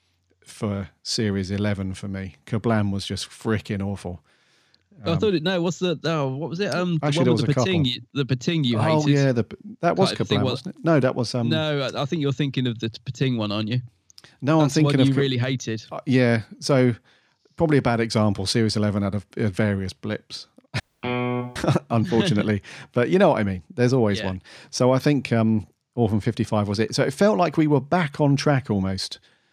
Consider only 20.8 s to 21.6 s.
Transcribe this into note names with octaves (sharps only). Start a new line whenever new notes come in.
B2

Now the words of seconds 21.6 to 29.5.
unfortunately, but you know what I mean. There's always yeah. one. So I think um, Orphan 55 was it. So it felt like we were back on track almost